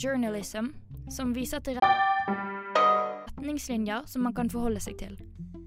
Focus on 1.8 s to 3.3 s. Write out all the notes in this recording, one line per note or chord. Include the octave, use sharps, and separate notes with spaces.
G5 D6 A6
G3
B2 D3 D#5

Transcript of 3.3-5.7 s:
retningslinjer som man kan forholde seg til.